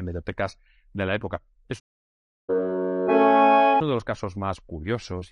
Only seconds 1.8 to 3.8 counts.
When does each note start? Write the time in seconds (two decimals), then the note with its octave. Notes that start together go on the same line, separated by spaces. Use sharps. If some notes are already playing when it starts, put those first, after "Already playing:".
2.49 F#2
3.08 A3 C#4 G#5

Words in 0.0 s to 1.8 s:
hemerotecas de la época. Es